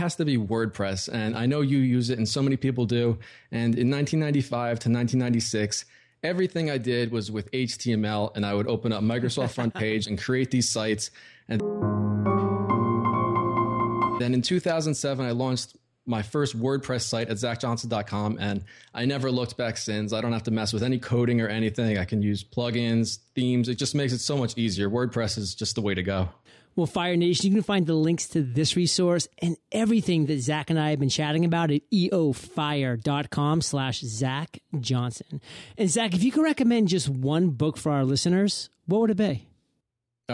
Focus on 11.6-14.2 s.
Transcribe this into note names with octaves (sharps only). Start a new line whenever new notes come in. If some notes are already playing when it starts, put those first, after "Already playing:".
Already playing: F3 G#3
G#2
G3 C#6
A#2 C6
C6
A#1 C#6
C6
A#1 C6
C6
C6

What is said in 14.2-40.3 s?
then in 2007, I launched my first WordPress site at zacjohnson.com and I never looked back since. I don't have to mess with any coding or anything. I can use plugins, themes. It just makes it so much easier. WordPress is just the way to go. Well, Fire Nation, you can find the links to this resource and everything that Zac and I have been chatting about at eofire.com slash Zac Johnson. And Zac, if you could recommend just one book for our listeners, what would it be? Uh,